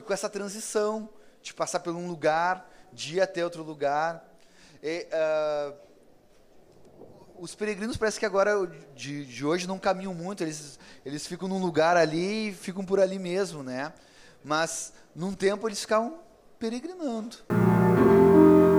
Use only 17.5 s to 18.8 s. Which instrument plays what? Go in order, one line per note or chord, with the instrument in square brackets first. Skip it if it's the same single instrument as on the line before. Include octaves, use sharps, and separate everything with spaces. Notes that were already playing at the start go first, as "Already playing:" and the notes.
Already playing: [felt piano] C2 A#2 F3 G#3
[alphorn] F#4
[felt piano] F2 C3 F3 A3 [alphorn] F4
[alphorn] D#4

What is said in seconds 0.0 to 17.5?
com essa transição de passar por um lugar, de ir até outro lugar. E, uh, os peregrinos parece que agora de, de hoje não caminham muito, eles, eles ficam num lugar ali e ficam por ali mesmo, né? Mas num tempo eles ficavam peregrinando,